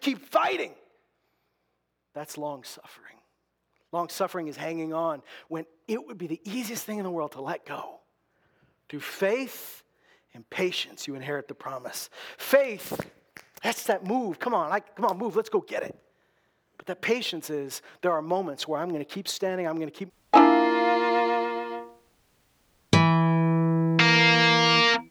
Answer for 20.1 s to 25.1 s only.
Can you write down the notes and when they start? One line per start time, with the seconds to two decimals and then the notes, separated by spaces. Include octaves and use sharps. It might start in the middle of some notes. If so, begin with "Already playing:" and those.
20.34 A#3 D4 E4 F4 G#5
22.93 E3
24.00 A#3